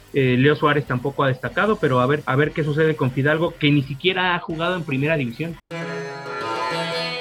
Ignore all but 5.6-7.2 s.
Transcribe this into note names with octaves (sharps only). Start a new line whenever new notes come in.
E3
C#3
B2
A2
B2
E3
B3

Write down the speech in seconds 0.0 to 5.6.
Eh, Leo Suárez tampoco ha destacado, pero a ver, a ver qué sucede con Fidalgo, que ni siquiera ha jugado en primera división.